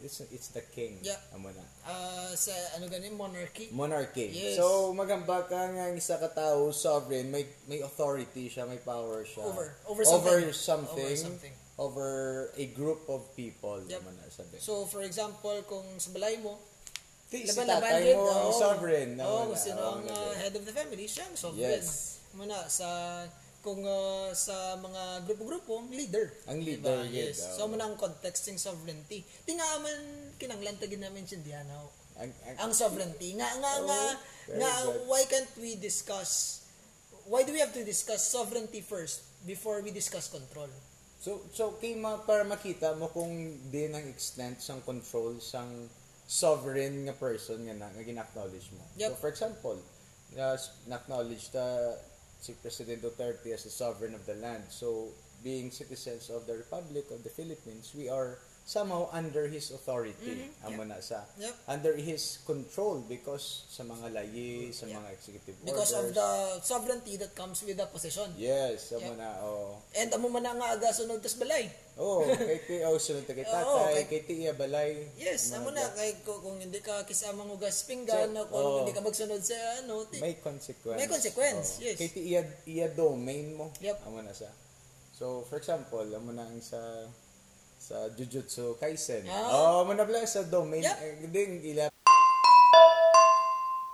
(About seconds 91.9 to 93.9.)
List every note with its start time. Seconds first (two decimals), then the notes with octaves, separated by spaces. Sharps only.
92.07 C6
92.44 B5
92.73 E5
93.14 C6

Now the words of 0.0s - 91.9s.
it's, it's the king. Yeah. Amo na. Uh, sa ano ganin, monarchy. Monarchy. Yes. So, magamba ka nga ang isa ka tao, sovereign, may may authority siya, may power siya. Over. Over something. Over something. Over something. Over a group of people. Yep. naman na sabi. So, for example, kung sa balay mo, si, si laban-laban tatay mo, ang oo. sovereign. Oo, kung na. sino Oo, ang uh, head of the family, siya ang sovereign. Yes. Muna, sa kung uh, sa mga grupo-grupo, leader. Ang leader, Diba? Yes. oo. So, muna ang context ng sovereignty. Tingaman, kinanglan tagin namin sindihan Ang, ang, ang sovereignty. Nga, nga, Oh, nga, nga, good. why can't we discuss, why do we have to discuss sovereignty first before we discuss control? So, so kay ma, para makita mo kung din ang extent sang control sang sovereign nga person nga na, nga gina-acknowledge mo. Yep. So for example, uh, na-acknowledge ta si President Duterte as the sovereign of the land. So being citizens of the Republic of the Philippines, we are somehow under his authority. Amo na sa Mm-hmm. Yep. under his control because sa mga layi, sa Yeah. mga executive Because of orders. the sovereignty that comes with the position. Yes, amo Yep. na oh. And amo man na nga aga sunod tas balay. Oh, kay ti oh, sunod ta kay tatay, kay- kay ti iya balay. Yes, amo na kay kung, hindi ka kisama mo gas pinggan So, kung oo. hindi ka magsunod sa ano, ti- may consequence. May consequence, Oo. yes. Kay ti iya, iya domain mo. Yep. Amo na sa. So, for example, amo na ang sa sa Jujutsu Kaisen. Ah. Oh, amo na pala sa domain, Yep. eh, yung ila